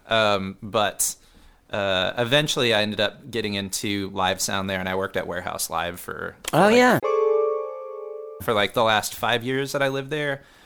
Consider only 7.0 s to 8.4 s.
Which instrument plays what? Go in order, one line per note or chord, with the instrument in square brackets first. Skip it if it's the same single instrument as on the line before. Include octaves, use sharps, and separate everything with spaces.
[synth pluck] G#4 A4 C5 D5 C#6 D6